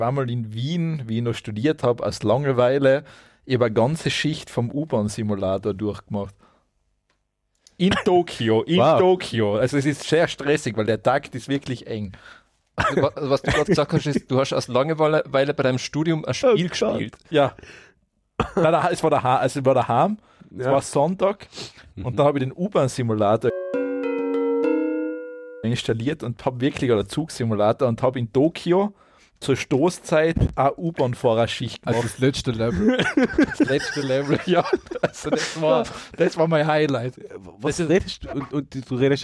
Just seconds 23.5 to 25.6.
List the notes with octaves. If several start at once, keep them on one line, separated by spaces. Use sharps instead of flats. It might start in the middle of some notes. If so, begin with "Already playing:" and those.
Already playing: F#4 C#5
C#4 B4
A#4
C#4
A#4
D#4 B4